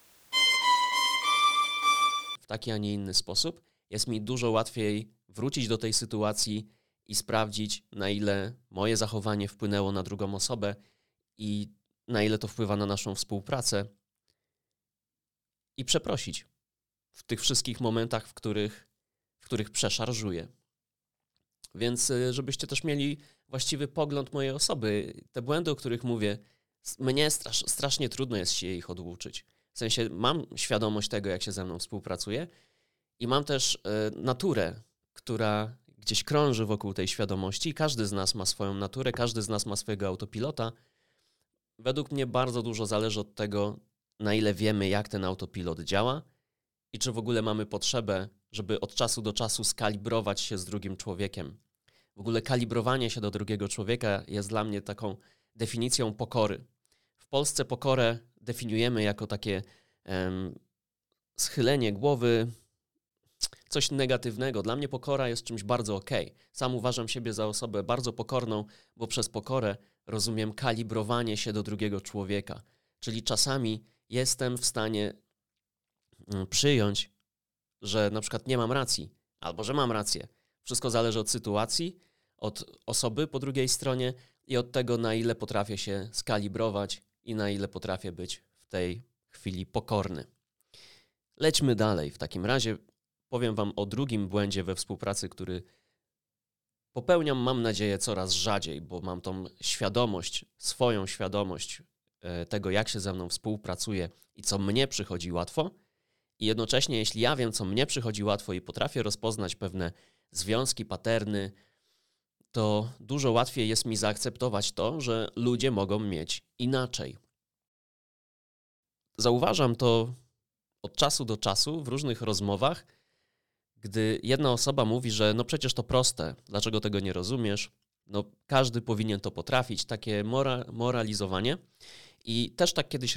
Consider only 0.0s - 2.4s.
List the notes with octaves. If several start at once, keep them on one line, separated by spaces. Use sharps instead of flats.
C6
B5
C6
D6
D6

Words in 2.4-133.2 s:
w taki, a nie inny sposób, jest mi dużo łatwiej wrócić do tej sytuacji i sprawdzić, na ile moje zachowanie wpłynęło na drugą osobę i na ile to wpływa na naszą współpracę. I przeprosić w tych wszystkich momentach, w których, w których przeszarżuję. Więc y, żebyście też mieli właściwy pogląd mojej osoby. Te błędy, o których mówię, mnie strasz, strasznie trudno jest się ich odłuczyć. W sensie mam świadomość tego, jak się ze mną współpracuje i mam też y, naturę, która gdzieś krąży wokół tej świadomości. Każdy z nas ma swoją naturę, każdy z nas ma swojego autopilota. Według mnie bardzo dużo zależy od tego, na ile wiemy, jak ten autopilot działa i czy w ogóle mamy potrzebę, żeby od czasu do czasu skalibrować się z drugim człowiekiem. W ogóle kalibrowanie się do drugiego człowieka jest dla mnie taką definicją pokory. W Polsce pokorę definiujemy jako takie um, schylenie głowy, coś negatywnego. Dla mnie pokora jest czymś bardzo okej. Okay. Sam uważam siebie za osobę bardzo pokorną, bo przez pokorę rozumiem kalibrowanie się do drugiego człowieka. Czyli czasami jestem w stanie mm, przyjąć, że na przykład nie mam racji, albo że mam rację. Wszystko zależy od sytuacji, od osoby po drugiej stronie i od tego, na ile potrafię się skalibrować i na ile potrafię być w tej chwili pokorny. Lećmy dalej. W takim razie powiem Wam o drugim błędzie we współpracy, który popełniam, mam nadzieję, coraz rzadziej, bo mam tą świadomość, swoją świadomość e, tego, jak się ze mną współpracuje i co mnie przychodzi łatwo. I jednocześnie, jeśli ja wiem, co mnie przychodzi łatwo i potrafię rozpoznać pewne związki, paterny, to dużo łatwiej jest mi zaakceptować to, że ludzie mogą mieć inaczej. Zauważam to od czasu do czasu w różnych rozmowach, gdy jedna osoba mówi, że no przecież to proste, dlaczego tego nie rozumiesz? No każdy powinien to potrafić, takie mora moralizowanie. I też tak kiedyś